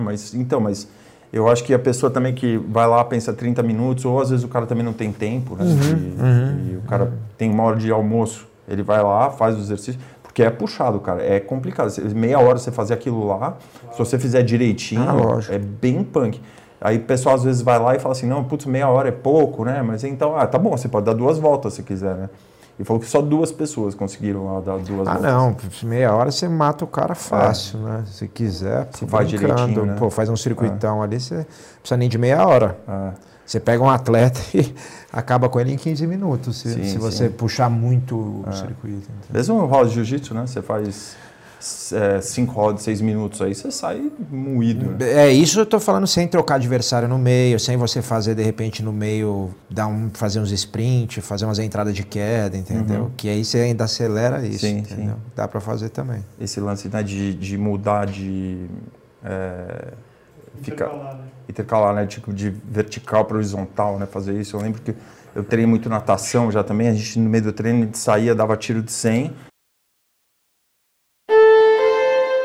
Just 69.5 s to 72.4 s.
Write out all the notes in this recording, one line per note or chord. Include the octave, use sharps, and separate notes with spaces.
A4
C5